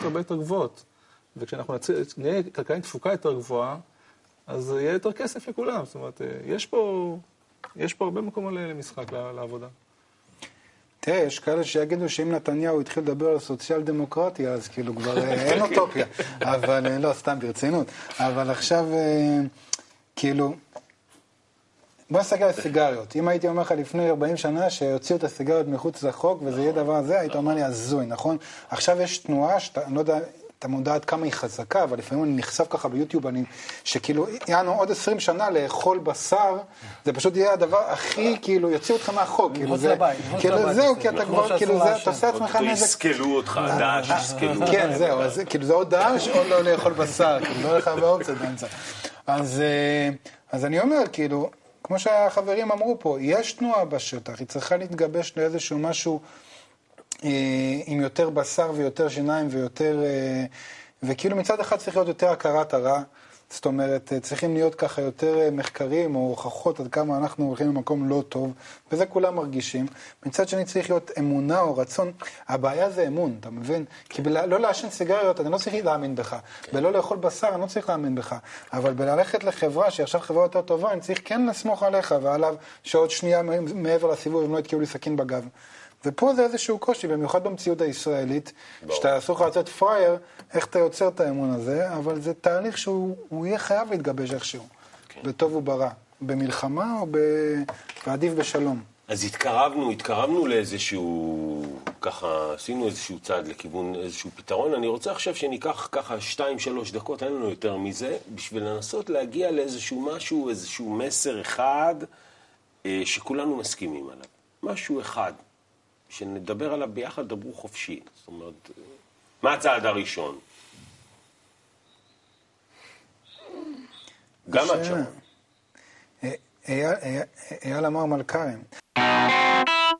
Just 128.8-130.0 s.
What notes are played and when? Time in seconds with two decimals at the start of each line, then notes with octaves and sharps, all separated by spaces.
128.97 B2 D#4
129.28 C4 F#4
129.68 E4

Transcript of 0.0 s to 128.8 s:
הרבה יותר גבוהות. וכשאנחנו נצ... נהיה כלכלה עם תפוקה יותר גבוהה, אז יהיה יותר כסף לכולם. זאת אומרת, אה, יש פה, יש פה הרבה מקום למשחק, לעבודה. תראה, יש כאלה שיגידו שאם נתניהו התחיל לדבר על סוציאל דמוקרטיה, אז כאילו כבר אה, אין אוטופיה. אבל, אה, לא, סתם ברצינות. אבל עכשיו, אה, כאילו, בוא נסתכל על סיגריות. אם הייתי אומר לך לפני 40 שנה שיוציאו את הסיגריות מחוץ לחוק וזה יהיה דבר הזה, היית אומר לי הזוי, נכון? עכשיו יש תנועה שאתה, אני לא יודע... אתה מודע עד כמה היא חזקה, אבל לפעמים אני נחשף ככה ביוטיוב, אני, שכאילו, יענו עוד 20 שנה לאכול בשר, זה פשוט יהיה הדבר הכי, כאילו, יוציאו אותך מהחוק. כאילו, זה- כאילו, זהו, זה כי אתה כבר, כאילו, זה. אתה עושה לעצמך או נזק. יסכלו אותך, דאעש יסכלו. כן, זהו, אז זה- כאילו זה או דאעש או לא לאכול בשר, כאילו לא הולך הרבה אופציות באמצע. אז, אה, אז אני אומר, כאילו, כמו שהחברים אמרו פה, יש תנועה בשטח, היא צריכה להתגבש לאיזשהו משהו אה, עם יותר בשר ויותר שיניים ויותר... אה, וכאילו מצד אחד צריך להיות יותר הכרת הרע, זאת אומרת, אה, צריכים להיות ככה יותר אה, מחקרים או הוכחות עד כמה אנחנו הולכים למקום לא טוב, וזה כולם מרגישים. מצד שני צריך להיות אמונה או רצון, הבעיה זה אמון, אתה מבין? כי לא לעשן סיגריות, אני לא צריך להאמין בך. בלא לאכול בשר, אני לא צריך להאמין בך. אבל בללכת לחברה שהיא עכשיו חברה יותר טובה, אני צריך כן לסמוך עליך ועליו שעוד שנייה מעבר לסיבוב הם לא יתקעו לי סכין בגב. ופה זה איזשהו קושי, במיוחד במציאות הישראלית, שאתה אסור לך לצאת פראייר, איך אתה יוצר את האמון הזה, אבל זה תהליך שהוא הוא יהיה חייב להתגבש איכשהו, בטוב וברע, במלחמה או ב... ועדיף בשלום. אז התקרבנו, התקרבנו לאיזשהו, ככה, עשינו איזשהו צעד לכיוון איזשהו פתרון. אני רוצה עכשיו שניקח ככה שתיים, שלוש דקות, אין לנו יותר מזה, בשביל לנסות להגיע לאיזשהו משהו, איזשהו מסר אחד, אה, שכולנו מסכימים עליו. משהו אחד, שנדבר עליו ביחד, דברו חופשי. זאת אומרת, מה הצעד הראשון? גם את שם. אייל אמר מלכ"רים.